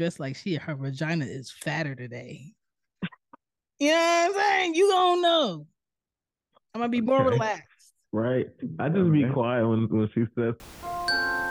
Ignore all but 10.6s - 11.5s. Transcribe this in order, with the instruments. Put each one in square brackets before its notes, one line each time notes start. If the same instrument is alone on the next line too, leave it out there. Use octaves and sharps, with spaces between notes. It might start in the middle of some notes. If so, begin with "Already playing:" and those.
[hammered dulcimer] F4 F5
[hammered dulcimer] C4 C#4 A4 [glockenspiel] G6